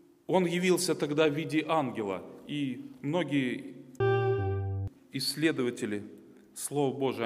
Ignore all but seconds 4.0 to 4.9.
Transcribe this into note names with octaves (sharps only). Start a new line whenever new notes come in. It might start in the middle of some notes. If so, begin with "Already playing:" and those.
Already playing: A#2 G4
G2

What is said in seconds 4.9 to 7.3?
исследователи– Слово Божие.